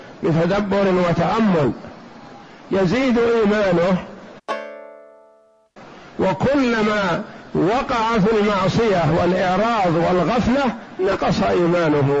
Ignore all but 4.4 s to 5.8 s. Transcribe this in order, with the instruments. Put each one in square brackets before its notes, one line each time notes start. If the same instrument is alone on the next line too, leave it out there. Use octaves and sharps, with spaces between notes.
[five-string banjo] A3 D4 C5 C#5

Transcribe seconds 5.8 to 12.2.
وكلما وقع في المعصية والإعراض والغفلة نقص إيمانه